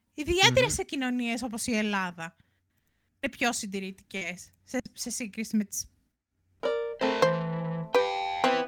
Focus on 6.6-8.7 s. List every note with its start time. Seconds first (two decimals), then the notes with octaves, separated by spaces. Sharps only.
6.63 A#4 D5
7.01 A3 C4 A#4 C5
7.22 E3 C5
7.94 G4 B4 F5 G5
8.44 B3 C4 B4 E5